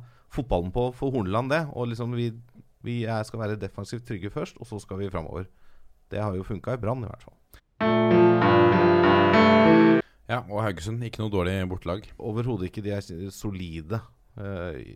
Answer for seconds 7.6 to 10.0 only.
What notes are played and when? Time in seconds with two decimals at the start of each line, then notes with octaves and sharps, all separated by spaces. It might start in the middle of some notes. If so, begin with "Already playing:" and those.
7.81 A#2 A3
8.11 F3
8.41 G2
8.72 C3 F3
9.03 G2
9.33 A3
9.65 E3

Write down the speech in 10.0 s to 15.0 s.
Ja, og Haugesund, ikke noe dårlig bortelag. Overhodet ikke. De er solide, uh,